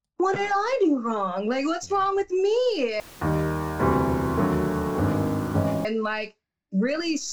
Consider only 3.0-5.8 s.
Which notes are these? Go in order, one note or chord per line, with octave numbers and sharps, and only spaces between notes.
D#2 D#3 G3
E1 D2 C3 E3 G3
D#2 D3 F#3 A3
G#1 G2 D#3 G#3 C4
A1 G#2 E3 G#3 C#4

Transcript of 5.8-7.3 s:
And like really